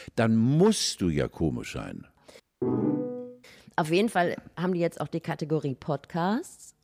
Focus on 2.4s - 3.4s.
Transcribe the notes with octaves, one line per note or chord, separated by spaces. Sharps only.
B2
D#4
G#3
D3
B3